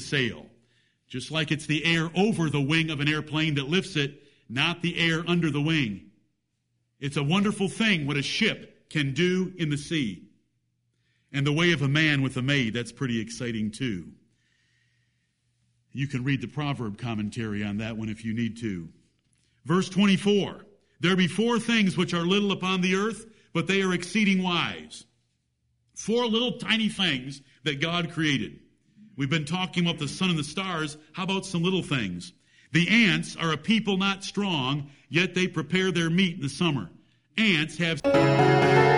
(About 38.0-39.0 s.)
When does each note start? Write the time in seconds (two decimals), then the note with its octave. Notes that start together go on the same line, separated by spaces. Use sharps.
38.04 C#4
38.14 C#3 E4
38.39 C#3 F#4
38.62 C#3 F#4
38.76 A4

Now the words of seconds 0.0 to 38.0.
sail. Just like it's the air over the wing of an airplane that lifts it, not the air under the wing. It's a wonderful thing what a ship can do in the sea. And the way of a man with a maid, that's pretty exciting too. You can read the proverb commentary on that one if you need to. Verse 24. There be four things which are little upon the earth, but they are exceeding wise. Four little tiny things that God created. We've been talking about the sun and the stars. How about some little things? The ants are a people not strong, yet they prepare their meat in the summer. Ants have